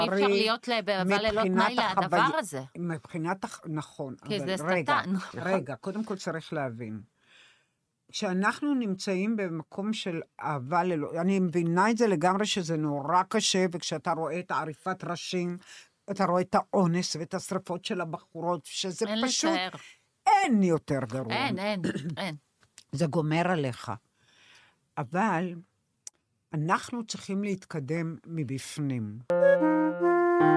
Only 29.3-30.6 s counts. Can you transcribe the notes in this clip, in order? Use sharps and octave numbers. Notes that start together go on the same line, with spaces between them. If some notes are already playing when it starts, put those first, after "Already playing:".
Already playing: F3
C#5
D#4
F4
D#3